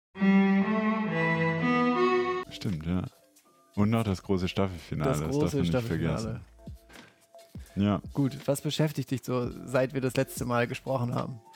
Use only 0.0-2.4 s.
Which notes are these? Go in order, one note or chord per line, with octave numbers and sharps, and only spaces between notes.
G3
A3
E3 B4
B3
F#4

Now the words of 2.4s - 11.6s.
Stimmt, ja. Und noch das große Staffelfinale. Das große nicht Staffelfinale. Ja, Gut, was beschäftigt dich so, seit wir das letzte Mal gesprochen haben?